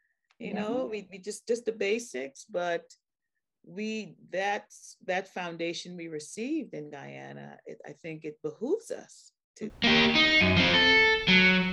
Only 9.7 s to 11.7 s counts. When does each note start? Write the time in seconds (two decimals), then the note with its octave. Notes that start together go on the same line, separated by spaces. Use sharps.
9.84 A#3 G4
10.15 D#4
10.41 F#2
10.57 F3 C4
10.74 A4
11.28 F#3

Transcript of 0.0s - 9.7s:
you yeah. know we, we just just the basics but we that's that foundation we received in guyana it, i think it behooves us to